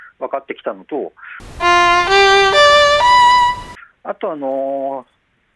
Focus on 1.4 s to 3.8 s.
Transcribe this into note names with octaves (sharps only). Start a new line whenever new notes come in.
F4
G4
D5
B5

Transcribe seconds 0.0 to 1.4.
分かってきたのと、